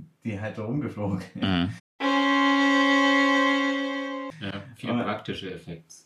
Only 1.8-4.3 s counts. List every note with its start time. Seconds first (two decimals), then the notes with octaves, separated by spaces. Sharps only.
2.01 C#4 C5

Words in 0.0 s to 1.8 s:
die halt rumgeflogen. Mhm.